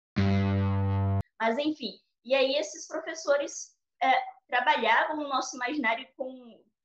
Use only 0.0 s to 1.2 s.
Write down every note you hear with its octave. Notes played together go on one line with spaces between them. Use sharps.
G2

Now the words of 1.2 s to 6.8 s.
Mas, enfim, e aí esses professores é, trabalhavam no nosso imaginário com